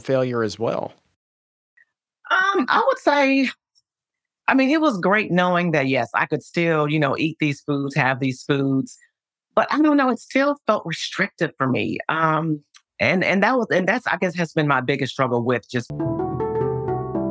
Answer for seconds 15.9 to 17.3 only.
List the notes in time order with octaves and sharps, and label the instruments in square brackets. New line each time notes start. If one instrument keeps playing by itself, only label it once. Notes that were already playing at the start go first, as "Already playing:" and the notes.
Already playing: [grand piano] D2
[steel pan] E4
[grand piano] E1
[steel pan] F#4
[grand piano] E1
[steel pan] A4
A4
[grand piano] C3 [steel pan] G4
[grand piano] C2 [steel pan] F#4
[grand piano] G3 [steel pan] E4